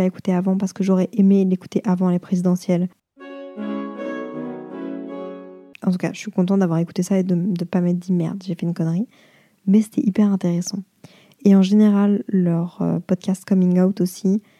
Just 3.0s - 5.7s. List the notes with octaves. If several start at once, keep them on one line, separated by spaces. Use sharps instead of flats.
C#4 F#4 C#5
G#3 C#4 E4 G#4 C#5
F#3 B3 D#4 A4 C#5
D#3 F#3 B3
F#3 A3 C#4 E4 B4
F#3 C#4 G#4 C#5